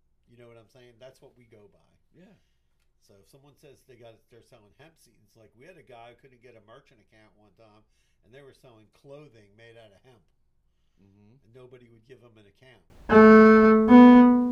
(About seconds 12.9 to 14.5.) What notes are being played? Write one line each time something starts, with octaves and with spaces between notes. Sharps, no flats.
A3
B3